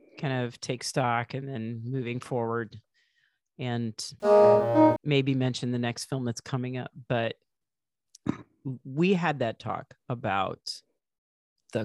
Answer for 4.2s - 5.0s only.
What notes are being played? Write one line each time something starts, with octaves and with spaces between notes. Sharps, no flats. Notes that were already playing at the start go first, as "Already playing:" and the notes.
G#3 A#3
A#2
A#2
D#4